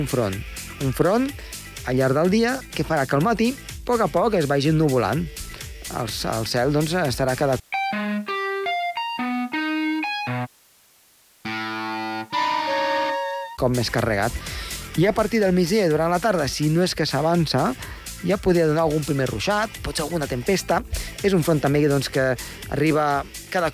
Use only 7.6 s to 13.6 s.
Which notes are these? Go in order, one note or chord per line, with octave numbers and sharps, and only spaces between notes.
G5
G#3
G4
F5
A#5
B3
D#4
G#5
B2
A2
D4 D#4 A#5 B5
C#5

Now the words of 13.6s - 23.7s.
cop més carregat. I a partir del migdia durant la tarda, si no és que s'avança, ja podria donar algun primer ruixat, potser alguna tempesta. És un front també doncs, que arriba cada